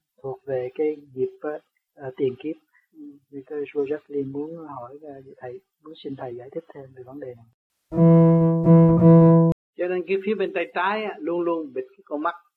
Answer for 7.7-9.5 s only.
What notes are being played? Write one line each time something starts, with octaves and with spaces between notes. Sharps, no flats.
E3
E3
E3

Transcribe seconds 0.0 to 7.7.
thuộc về cái nghiệp uh, ờ, tiền kiếp vì cái cô Jacqueline muốn hỏi thầy muốn xin thầy giải thích thêm về vấn đề này.